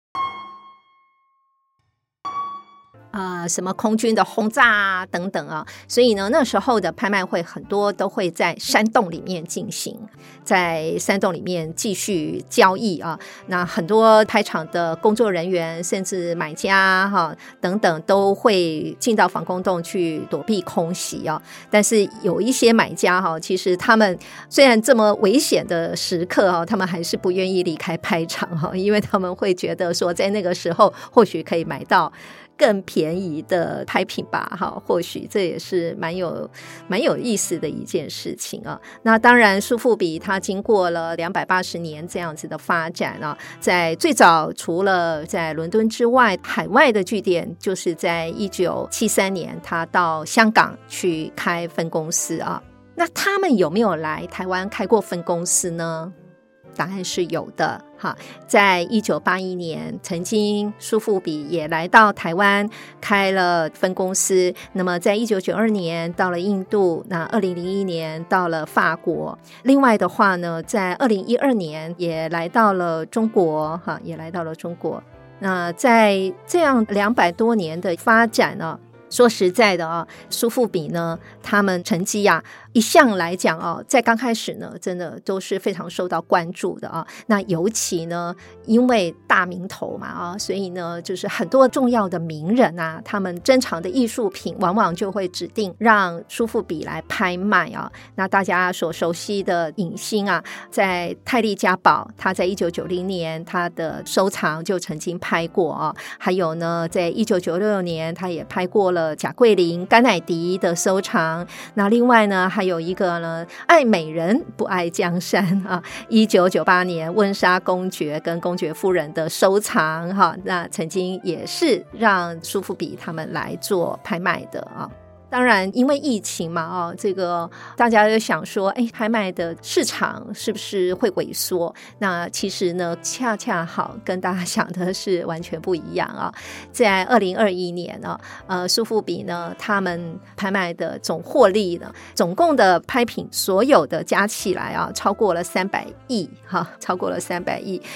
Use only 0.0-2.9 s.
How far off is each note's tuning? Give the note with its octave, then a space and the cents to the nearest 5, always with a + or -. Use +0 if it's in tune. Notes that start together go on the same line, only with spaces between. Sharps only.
C#6 -45
C#6 +30